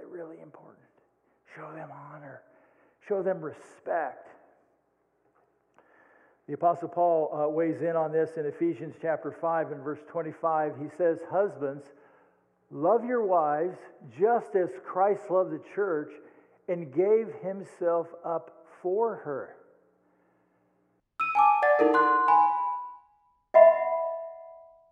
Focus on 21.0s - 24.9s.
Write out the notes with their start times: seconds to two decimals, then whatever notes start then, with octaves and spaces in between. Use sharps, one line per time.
21.20 E6 D#7
21.35 G#5 A5 D6
21.62 D5 F#5 A6
21.79 D#4 E4 A4 A#4
21.93 F#5 C6 F#6
22.28 G#5 B5
23.54 D#5 E5 F#5 B5